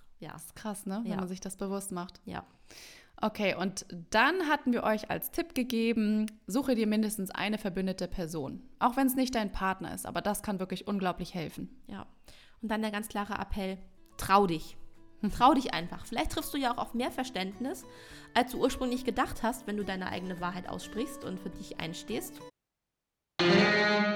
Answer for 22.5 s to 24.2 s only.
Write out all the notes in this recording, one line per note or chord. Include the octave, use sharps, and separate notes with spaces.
F3
G3
G#3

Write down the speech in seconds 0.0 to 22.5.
ja. Krass, ne? Wenn Ja. man sich das bewusst macht. Ja. Okay, und dann hatten wir euch als Tipp gegeben, suche dir mindestens eine verbündete Person. Auch wenn es nicht dein Partner ist, aber das kann wirklich unglaublich helfen. Ja. Und dann der ganz klare Appell, trau dich. Trau dich einfach. Vielleicht triffst du ja auch auf mehr Verständnis, als du ursprünglich gedacht hast, wenn du deine eigene Wahrheit aussprichst und für dich einstehst.